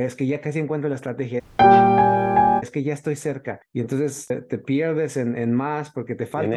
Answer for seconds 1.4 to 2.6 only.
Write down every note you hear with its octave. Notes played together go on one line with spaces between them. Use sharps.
A#2 G3 G5
G#5
G#5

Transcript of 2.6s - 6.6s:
es que ya estoy cerca. Y entonces te, pierdes en, en, más porque te falta